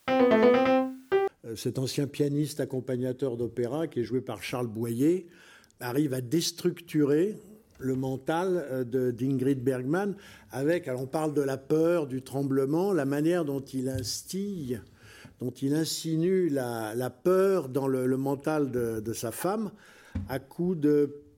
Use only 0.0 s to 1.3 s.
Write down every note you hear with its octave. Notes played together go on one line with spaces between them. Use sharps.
C4
B3
A3
B3
C4
C4
G4